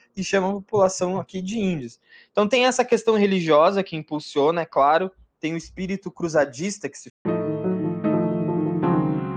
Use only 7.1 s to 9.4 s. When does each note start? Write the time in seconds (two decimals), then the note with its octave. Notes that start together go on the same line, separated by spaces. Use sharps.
7.25 A2 F3 A3 D#4 A4 D#5
7.45 D#3
7.64 F#3
7.79 D#3
7.84 F3
8.04 A2 D#3 A3 D#4 A4 D#5
8.13 F3
8.21 D#3
8.31 F3
8.39 D#3
8.48 F3
8.57 D#3
8.66 F3
8.73 D#3
8.82 C#2 C#3 F3 F#3 C4 F#4
8.92 D#3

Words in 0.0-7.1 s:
e chamam a população aqui de índios. Então tem essa questão religiosa que impulsiona, é claro, tem o espírito cruzadista que se